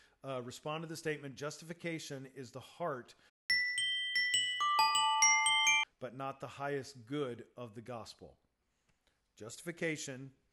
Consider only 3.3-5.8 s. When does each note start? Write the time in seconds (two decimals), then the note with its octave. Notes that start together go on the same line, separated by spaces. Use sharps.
3.50 B6
3.78 G7
4.16 B6
4.34 F#7
4.61 D6
4.79 A5
4.95 F#7
5.22 C7
5.46 G7
5.67 D7